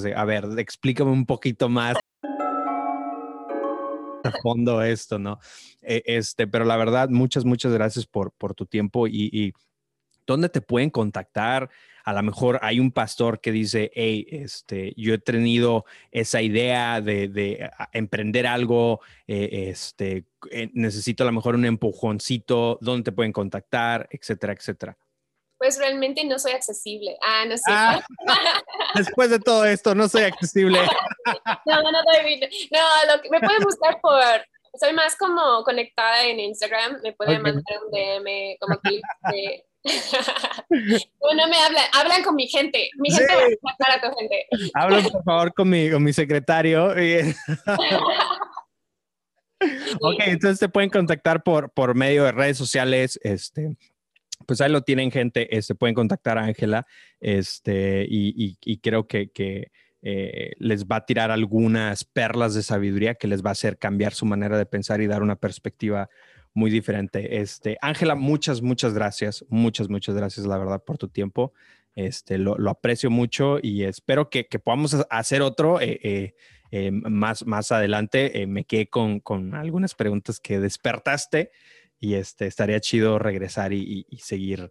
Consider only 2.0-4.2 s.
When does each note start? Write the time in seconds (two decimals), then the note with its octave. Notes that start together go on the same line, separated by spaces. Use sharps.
2.23 C#4 D4 D5 D#5
2.39 A#4 B4 D5 F#5 E6
2.65 C#4 D4 F5 G#5 C#6
3.12 A#4
3.49 D4 D#4 F4 G#4 A4 C#5
3.63 C#6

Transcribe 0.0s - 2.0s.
de, a ver, explícame un poquito más